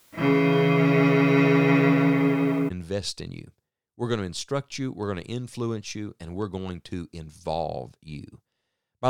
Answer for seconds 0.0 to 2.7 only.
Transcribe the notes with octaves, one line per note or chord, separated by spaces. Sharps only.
C#3 E3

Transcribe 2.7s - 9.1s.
invest in you. We're going to instruct you, we're going to influence you, and we're going to involve you. By